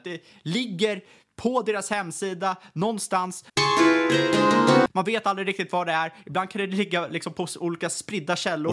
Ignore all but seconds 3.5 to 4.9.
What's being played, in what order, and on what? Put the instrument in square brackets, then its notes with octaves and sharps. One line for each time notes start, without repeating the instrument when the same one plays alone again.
[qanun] G#4 A5 C6 C#6
E4 F4 B4
G#4 C5 A#5
G#3 D4 C5
A#3
B3 C4 F#4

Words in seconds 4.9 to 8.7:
Man vet aldrig riktigt vad det är. Ibland kan det ligga liksom på olika spridda källor.